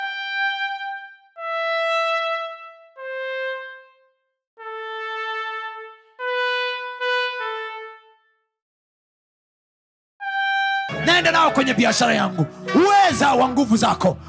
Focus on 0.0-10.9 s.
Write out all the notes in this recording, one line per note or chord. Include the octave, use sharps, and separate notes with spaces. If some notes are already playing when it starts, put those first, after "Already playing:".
Already playing: G5
E5
C5
A4
B4
B4
A4
G5